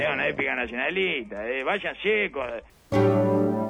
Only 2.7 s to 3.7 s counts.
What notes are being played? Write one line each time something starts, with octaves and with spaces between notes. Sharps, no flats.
A2 F#3 G3 D4 G4 C#5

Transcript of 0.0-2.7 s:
Eh. una épica nacionalista. Eh, váyanse con